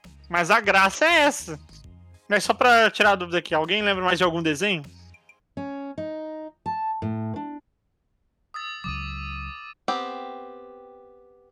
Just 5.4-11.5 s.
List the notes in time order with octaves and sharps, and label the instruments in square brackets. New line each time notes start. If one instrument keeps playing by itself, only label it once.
[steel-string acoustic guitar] C#4
D#4
A5
A2
D4
[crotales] D#6 E6 A6
[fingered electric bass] C#2 C#3 F#3 [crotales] D6 D#6 D#7
[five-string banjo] B3 C4 G4